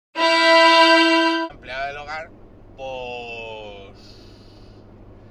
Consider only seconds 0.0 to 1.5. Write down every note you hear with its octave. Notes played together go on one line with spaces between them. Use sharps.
E4 F6 G6